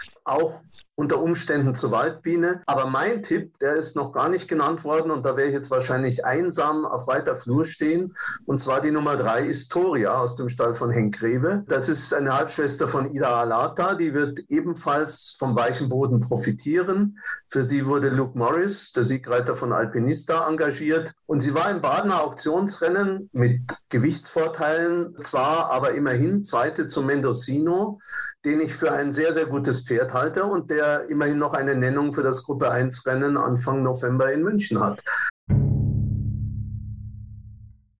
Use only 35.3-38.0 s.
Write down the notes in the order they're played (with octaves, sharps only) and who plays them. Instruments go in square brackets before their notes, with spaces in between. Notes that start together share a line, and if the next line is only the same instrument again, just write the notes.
[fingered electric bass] D1 A#1 G#2 C#3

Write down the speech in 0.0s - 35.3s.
Auch unter Umständen zur Waldbiene. Aber mein Tipp, der ist noch gar nicht genannt worden und da werde ich jetzt wahrscheinlich einsam auf weiter Flur stehen. Und zwar die Nummer drei Historia aus dem Stall von Henk Grebe. Das ist eine Halbschwester von Ida Alata. Die wird ebenfalls vom weichen Boden profitieren. Für sie wurde Luke Morris, der Siegreiter von Alpinista, engagiert. Und sie war im Badener Auktionsrennen mit Gewichtsvorteilen zwar, aber immerhin Zweite zum Mendocino den ich für ein sehr, sehr gutes Pferd halte und der immerhin noch eine Nennung für das Gruppe 1 Rennen Anfang November in München hat.